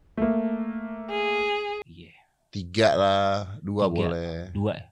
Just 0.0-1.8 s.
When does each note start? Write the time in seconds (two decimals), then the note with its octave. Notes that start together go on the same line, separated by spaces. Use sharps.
0.17 A3 A#3
1.10 G#4